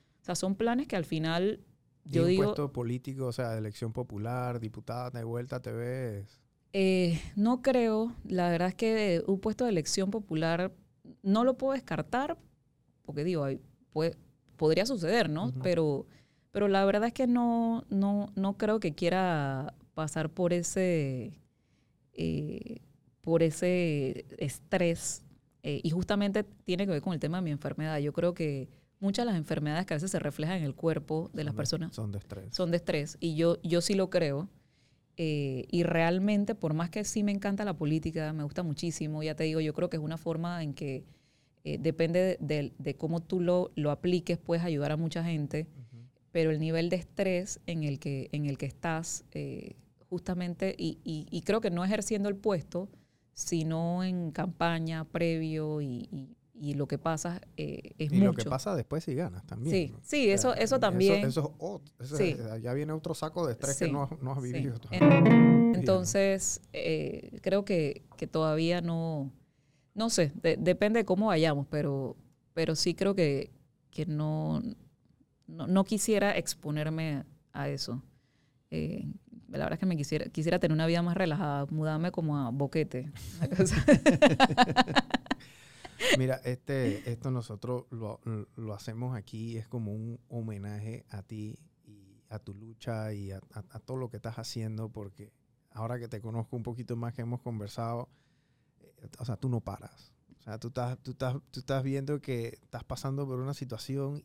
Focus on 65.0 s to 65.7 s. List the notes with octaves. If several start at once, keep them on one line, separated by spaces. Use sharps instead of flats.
F2 C#3 E3 D4
C#4
A3
A#3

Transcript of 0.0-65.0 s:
O sea, son planes que al final yo ¿Y un digo... puesto político, o sea, de elección popular, diputada, de vuelta, te ves... Eh, no creo, la verdad es que un puesto de elección popular no lo puedo descartar, porque digo, puede, podría suceder, ¿no? Pero, pero la verdad es que no, no, no creo que quiera pasar por ese, eh, por ese estrés. eh, y justamente tiene que ver con el tema de mi enfermedad. Yo creo que muchas de las enfermedades que a veces se reflejan en el cuerpo de las de- personas Son de estrés. son de estrés. Y yo, yo sí lo creo. Eh, y realmente, por más que sí me encanta la política, me gusta muchísimo, ya te digo, yo creo que es una forma en que eh, depende de, de- de cómo tú lo, lo apliques, puedes ayudar a mucha gente, pero el nivel de estrés en el que, en el que estás, eh, justamente, y, y- y creo que no ejerciendo el puesto, sino en campaña, previo, y, y- y lo que pasa eh, es y mucho. lo que pasa después si ganas también. Sí, ¿no? sí, eso- eso también. Eso, eso Sí. es- ya viene otro saco de estrés que no, has- no has sí. vivido todavía.